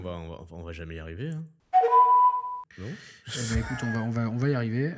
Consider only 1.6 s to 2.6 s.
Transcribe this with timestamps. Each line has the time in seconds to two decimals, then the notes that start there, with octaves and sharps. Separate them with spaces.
1.74 F#5
1.82 A#4
1.90 B5